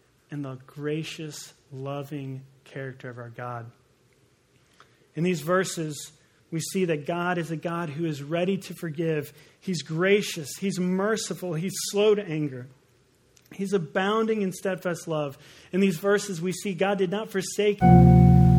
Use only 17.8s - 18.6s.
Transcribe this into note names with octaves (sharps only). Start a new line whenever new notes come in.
D2 C3 F3 A#3 F#5